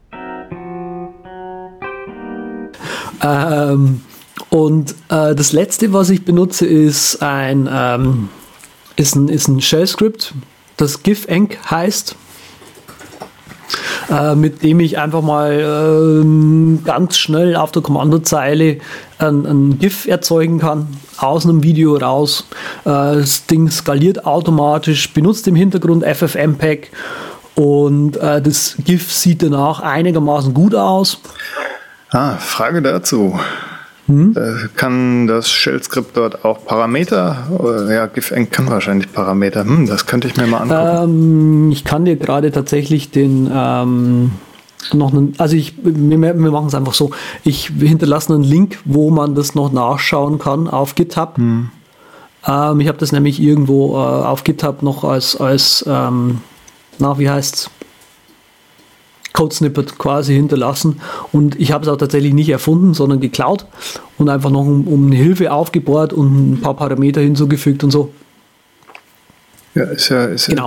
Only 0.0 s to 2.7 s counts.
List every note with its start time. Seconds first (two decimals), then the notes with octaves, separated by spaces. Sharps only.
0.13 F#3 C4 D#4 A#4 E5
0.52 F3 F#4
1.25 F#3
1.82 G4 C5 G5
2.07 G3 A#3 B3 D#4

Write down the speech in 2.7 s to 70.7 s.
Ähm, und äh, das letzte, was ich benutze, ist ein ähm, ist ein, ist ein Shell-Script, das GIF-Enc heißt, äh, mit dem ich einfach mal äh, ganz schnell auf der Kommandozeile ein, ein, GIF erzeugen kann, aus einem Video raus. Äh, das Ding skaliert automatisch, benutzt im Hintergrund FFmpeg Und äh, das GIF sieht danach einigermaßen gut aus. Ah, Frage dazu. Hm? Äh, kann das Shell-Skript dort auch Parameter? Ja, GIF-Eng kann wahrscheinlich Parameter. Hm, das könnte ich mir mal angucken. Ähm, ich kann dir gerade tatsächlich den ähm, noch einen, also ich, wir, wir machen es einfach so. Ich hinterlasse einen Link, wo man das noch nachschauen kann auf GitHub. Hm. Ähm, ich habe das nämlich irgendwo äh, auf GitHub noch als, als ähm, na, wie heißt's? Code-Snippet quasi hinterlassen. Und ich habe es auch tatsächlich nicht erfunden, sondern geklaut und einfach noch um, um eine Hilfe aufgebohrt und ein paar Parameter hinzugefügt und so. Ja, ist ja, ist ja genau.